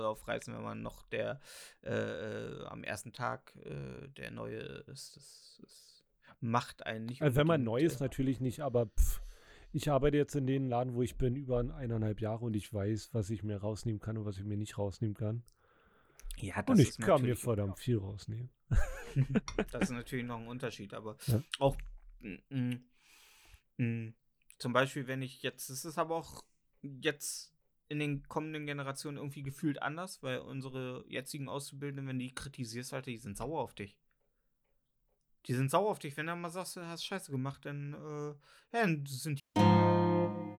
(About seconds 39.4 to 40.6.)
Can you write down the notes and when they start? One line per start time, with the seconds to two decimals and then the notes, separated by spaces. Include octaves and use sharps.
39.56 G#2 F3 D#4